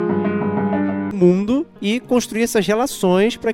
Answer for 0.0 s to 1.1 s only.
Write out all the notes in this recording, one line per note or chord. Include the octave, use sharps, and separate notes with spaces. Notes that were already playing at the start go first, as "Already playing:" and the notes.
Already playing: F3 G#3
G2
G#3
G2
G2
D4
D4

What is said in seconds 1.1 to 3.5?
mundo e construir essas relações para